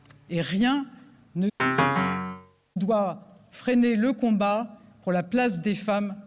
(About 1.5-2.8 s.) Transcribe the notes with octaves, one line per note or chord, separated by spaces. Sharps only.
C3
C#3
F#2